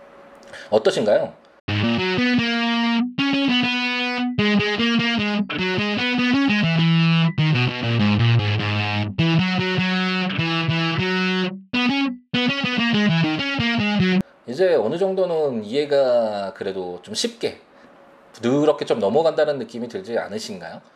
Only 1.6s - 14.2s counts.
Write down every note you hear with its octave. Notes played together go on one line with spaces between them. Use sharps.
G#2
A#2
F#3
B3
A#3
C#4
C#4
B3
B3
G#3
G#3
A#3
A#3
G#3
F#3
G#3
B3
B3
C#4
G#3
E3
E3
D#3
B2
B2
A#2
G#2
A#2
G#2
G#2
E3
F#3
F#3
F#3
E3
E3
F#3
B3
C#4
B3
C#4
B3
A#3
G#3
E3
D#3
C#4
A#3
G#3
F#3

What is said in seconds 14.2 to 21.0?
이제 어느 정도는 이해가 그래도 좀 쉽게 부드럽게 좀 넘어간다는 느낌이 들지 않으신가요?